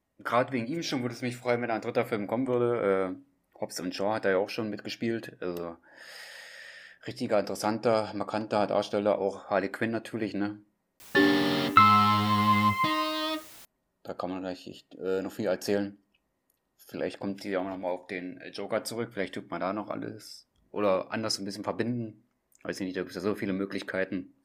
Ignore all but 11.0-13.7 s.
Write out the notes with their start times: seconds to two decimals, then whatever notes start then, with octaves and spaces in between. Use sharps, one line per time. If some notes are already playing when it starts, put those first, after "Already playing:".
11.15 A#3 C#4 D4 G4 A6
11.77 G#2 C6 E6 C7
12.85 D#4